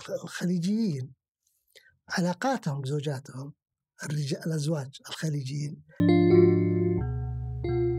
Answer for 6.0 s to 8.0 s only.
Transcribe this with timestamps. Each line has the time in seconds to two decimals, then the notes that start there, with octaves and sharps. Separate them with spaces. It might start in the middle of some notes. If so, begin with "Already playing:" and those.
Already playing: G#2 F3 D4
6.09 F4
6.30 G#2 F3 F#4
6.97 C#2 B2
7.64 C#2 F4
7.69 B2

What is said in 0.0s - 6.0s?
الخليجيين علاقاتهم بزوجاتهم الرجال الأزواج الخليجيين